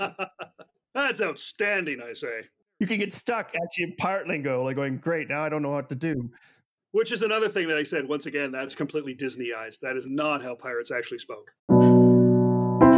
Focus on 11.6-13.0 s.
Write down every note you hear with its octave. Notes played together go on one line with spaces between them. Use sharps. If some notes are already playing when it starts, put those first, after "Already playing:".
B2 F#3 B3 D4
C4 E4